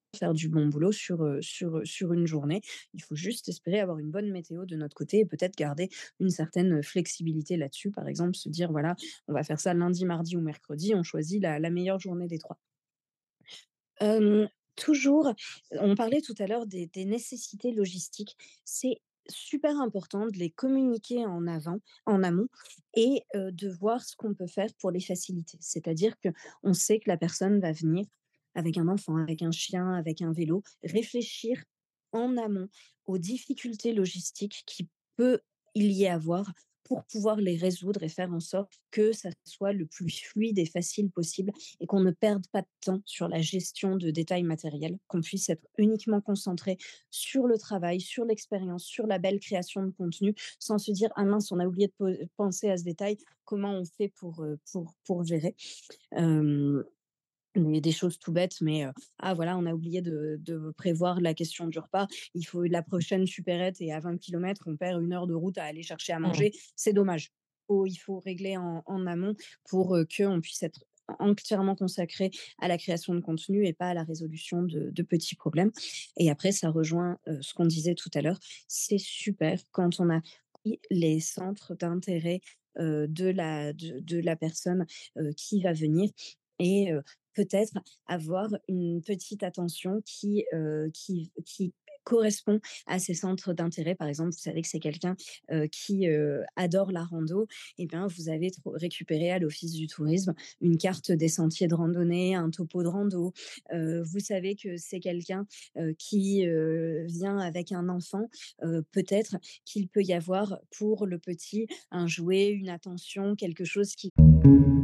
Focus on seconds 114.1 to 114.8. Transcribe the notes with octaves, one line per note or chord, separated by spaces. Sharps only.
D#2
C#3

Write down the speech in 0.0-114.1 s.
faire du bon boulot sur, euh, sur une journée. Il faut juste espérer avoir une bonne météo de notre côté et peut-être garder une certaine flexibilité là-dessus. Par exemple, se dire, voilà, on va faire ça lundi, mardi ou mercredi, on choisit la meilleure journée des trois toujours, on parlait tout à l'heure des, nécessités logistiques. C'est super important de les communiquer en avant, en amont, et de voir ce qu'on peut faire pour les faciliter. C'est-à-dire que on sait que la personne va venir avec un enfant, avec un chien, avec un vélo, réfléchir en amont aux difficultés logistiques qui peut il y avoir pour pouvoir les résoudre et faire en sorte que ça soit le plus fluide et facile possible et qu'on ne perde pas de temps sur la gestion de détails matériels, qu'on puisse être uniquement concentré sur le travail, sur l'expérience, sur la belle création de contenu, sans se dire ah mince, on a oublié de penser à ce détail, comment on fait pour, euh, pour, pour gérer? Des choses tout bêtes, mais ah voilà, on a oublié de, de, prévoir la question du repas. Il faut la prochaine supérette et à 20 km, on perd une heure de route à aller chercher à mmh. manger. C'est dommage. il faut régler en, amont pour que qu'on puisse être entièrement consacré à la création de contenu et pas à la résolution de, de petits problèmes. Et après, ça rejoint ce qu'on disait tout à l'heure. C'est super quand on a les centres d'intérêt de, la, de, de, la personne qui va venir et peut-être avoir une petite attention qui, qui, qui correspond à ses centres d'intérêt. Par exemple, vous savez que c'est quelqu'un qui adore la rando, et eh bien vous avez récupéré à l'Office du tourisme une carte des sentiers de randonnée, un topo de rando. vous savez que c'est quelqu'un qui vient avec un enfant. Peut-être qu'il peut y avoir pour le petit un jouet, une attention, quelque chose qui